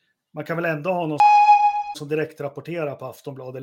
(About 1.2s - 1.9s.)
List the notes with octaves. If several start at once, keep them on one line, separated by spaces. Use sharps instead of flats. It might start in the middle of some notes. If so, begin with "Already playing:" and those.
Already playing: G#5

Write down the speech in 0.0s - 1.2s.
Man kan väl ändå ha någon